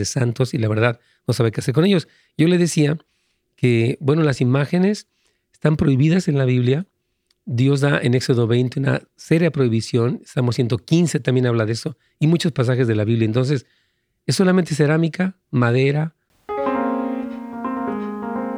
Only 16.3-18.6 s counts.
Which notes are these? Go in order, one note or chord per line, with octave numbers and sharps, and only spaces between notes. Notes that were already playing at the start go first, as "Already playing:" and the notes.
G#4
C#4
C4
A#3
A#3
C4
A#3
G#3
A#3
C4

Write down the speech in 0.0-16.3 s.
de santos y la verdad no sabe qué hacer con ellos. Yo le decía que, bueno, las imágenes están prohibidas en la Biblia. Dios da en Éxodo 20 una seria prohibición. Salmo 115 también habla de eso y muchos pasajes de la Biblia. Entonces, es solamente cerámica, madera